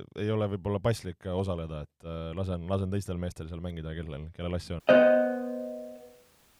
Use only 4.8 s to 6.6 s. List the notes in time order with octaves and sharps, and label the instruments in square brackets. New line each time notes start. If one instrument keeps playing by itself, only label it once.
[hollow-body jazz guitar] B3 C5 D#5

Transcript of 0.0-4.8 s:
ei ole võib-olla paslik osaleda, et lasen, lasen teistel meestel seal mängida, kellel, kellel asja